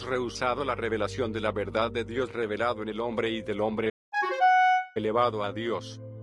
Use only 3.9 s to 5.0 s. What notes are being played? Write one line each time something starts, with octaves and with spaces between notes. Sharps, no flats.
G#5
F#4
C5
F#5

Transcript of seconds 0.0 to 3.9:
rehusado la revelación de la verdad de Dios revelado en el hombre y del hombre